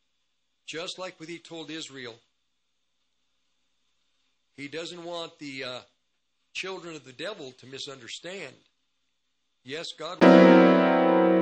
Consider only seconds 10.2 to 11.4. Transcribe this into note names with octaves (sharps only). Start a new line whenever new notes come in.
F#3 B3 C4 E4 A#4 D5